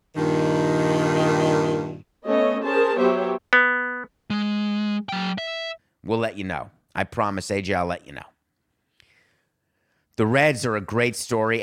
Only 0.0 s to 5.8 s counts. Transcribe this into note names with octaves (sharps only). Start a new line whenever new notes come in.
G2 A#2 D#3
A3 B3 C#4 C#5 D#5
C#4 G#4 A#4 C5 A5
F#3 B3 G4 C5 C#5 E5
B3
G#3
F#3 G5
E5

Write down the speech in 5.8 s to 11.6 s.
We'll let you know. I promise, AJ, I'll let you know. The Reds are a great story.